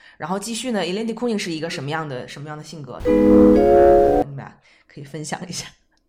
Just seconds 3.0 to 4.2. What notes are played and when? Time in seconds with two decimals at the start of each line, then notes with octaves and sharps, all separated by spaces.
3.05 G#3 B3 D#4 G#4 B4
3.54 F4 G#4 C#5 F5
4.03 D4 G4 B4 D#5 F#5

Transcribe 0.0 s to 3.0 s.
然后继续呢，Eileen de Kooning 是一个什么样的什么样的性格？